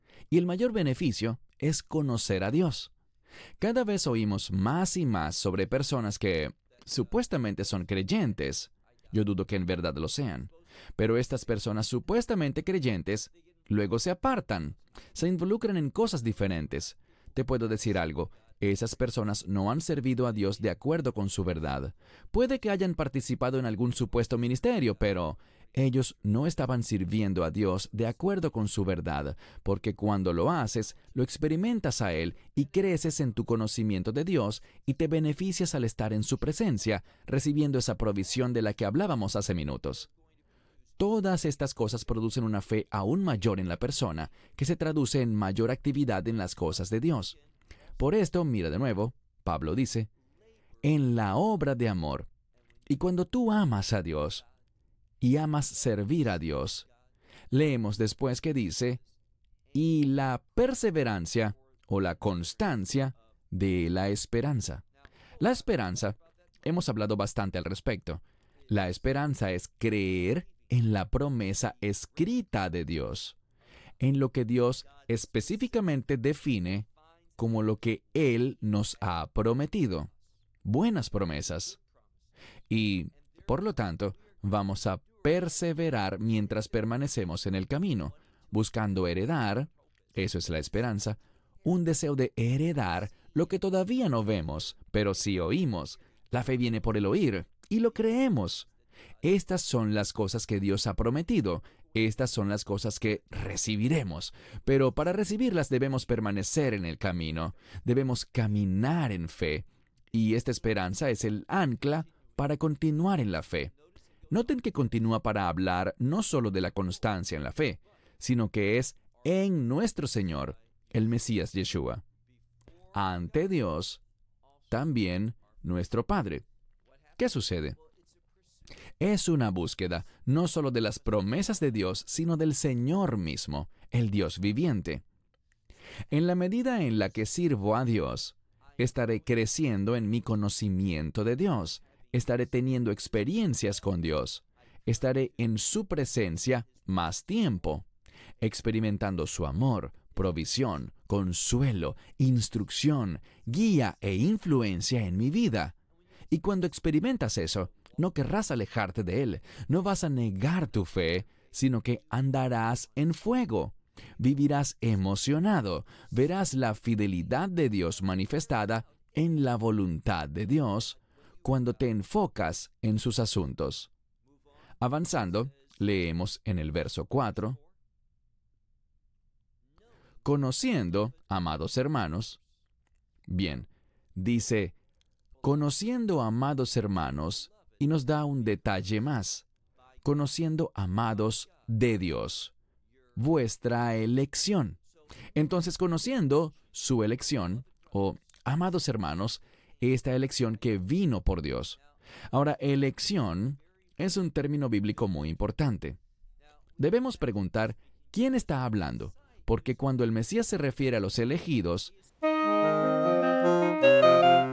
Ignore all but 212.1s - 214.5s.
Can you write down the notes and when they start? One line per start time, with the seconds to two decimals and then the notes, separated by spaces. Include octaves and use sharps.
212.23 D#4 D#5
212.42 G#3
212.64 D#3
212.82 C4
213.03 F3
213.23 C4
213.42 F3
213.62 D#4
213.82 C3 C#5
214.01 F3 D#5
214.22 C3 F5